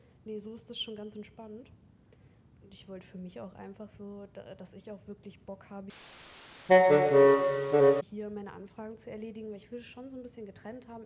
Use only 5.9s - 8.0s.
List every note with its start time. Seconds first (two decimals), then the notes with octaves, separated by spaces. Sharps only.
6.70 F#3
6.90 D3
7.09 C#3
7.72 D3
7.80 C#3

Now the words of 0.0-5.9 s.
nee, so ist das schon ganz entspannt. Und ich wollte für mich auch einfach so, da- dass ich auch wirklich Bock habe,